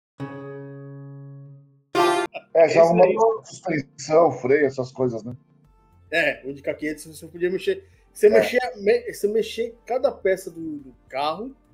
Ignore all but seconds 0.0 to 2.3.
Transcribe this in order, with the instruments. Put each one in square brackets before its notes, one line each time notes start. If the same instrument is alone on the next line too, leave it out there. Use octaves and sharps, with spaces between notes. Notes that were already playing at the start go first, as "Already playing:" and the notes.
[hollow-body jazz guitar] C#3
[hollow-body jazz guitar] E4 F5 A5 [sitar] F4 [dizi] G4